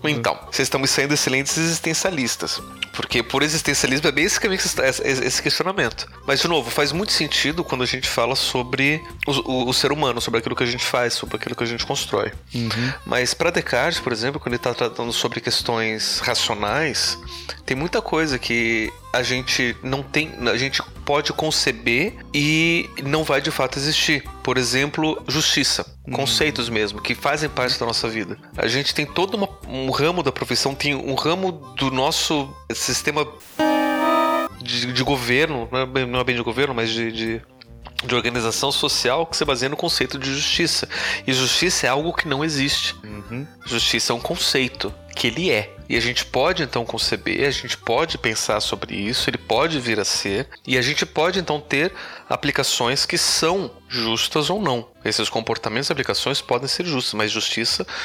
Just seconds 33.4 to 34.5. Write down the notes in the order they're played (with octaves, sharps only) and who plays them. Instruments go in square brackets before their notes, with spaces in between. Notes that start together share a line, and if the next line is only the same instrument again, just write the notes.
[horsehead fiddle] C4 D5 [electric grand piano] D#4 [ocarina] G#5
[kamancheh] E4 D#5 [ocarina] A#5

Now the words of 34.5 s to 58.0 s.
de, de governo, não é, bem, não é bem de governo, mas de, de de organização social que se baseia no conceito de justiça. E justiça é algo que não existe. Uhum. Justiça é um conceito que ele é. E a gente pode então conceber, a gente pode pensar sobre isso, ele pode vir a ser, e a gente pode então ter aplicações que são justas ou não. Esses comportamentos e aplicações podem ser justos, mas justiça